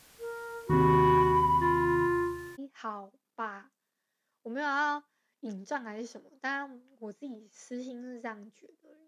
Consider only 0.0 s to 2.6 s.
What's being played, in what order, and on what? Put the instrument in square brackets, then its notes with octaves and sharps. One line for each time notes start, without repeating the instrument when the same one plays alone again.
[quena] A#4
[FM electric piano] D#2 C3 [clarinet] F#4 [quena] B5
[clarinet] F4